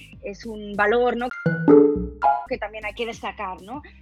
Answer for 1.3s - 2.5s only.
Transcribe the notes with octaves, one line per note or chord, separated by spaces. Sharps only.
F6 C7
E3 F#6
D4 G#4 A4
B1
F5 G#5 B5 F6